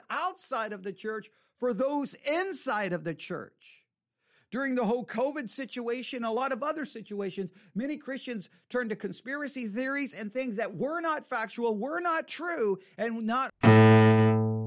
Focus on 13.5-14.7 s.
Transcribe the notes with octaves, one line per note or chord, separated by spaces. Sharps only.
A2